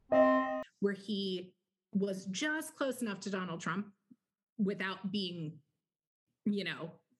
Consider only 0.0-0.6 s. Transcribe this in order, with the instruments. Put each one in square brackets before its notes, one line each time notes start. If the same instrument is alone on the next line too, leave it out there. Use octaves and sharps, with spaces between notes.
[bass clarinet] C4 [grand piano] D#5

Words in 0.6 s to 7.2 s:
where he was just close enough to Donald Trump without being, you know,